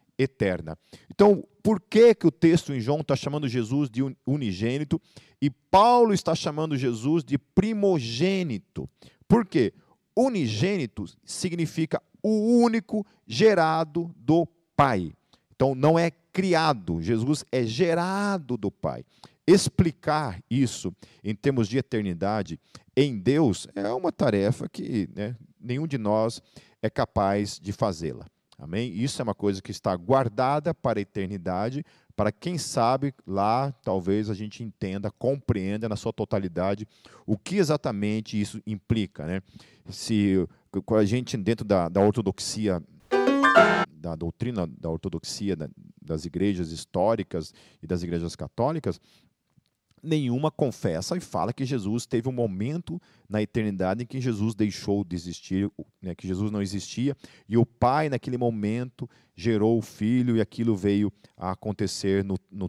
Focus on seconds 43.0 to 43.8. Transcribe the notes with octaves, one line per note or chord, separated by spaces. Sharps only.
B3 G4 B4
C#4
C6 D6 G6 A6
F#1 C#2 F3 E5 E6 F6